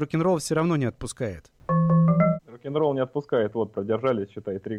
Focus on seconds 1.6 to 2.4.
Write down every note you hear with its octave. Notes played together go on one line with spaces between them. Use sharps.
E3
E3
F3
G3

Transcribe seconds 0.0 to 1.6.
рок-н-ролл все равно не отпускает.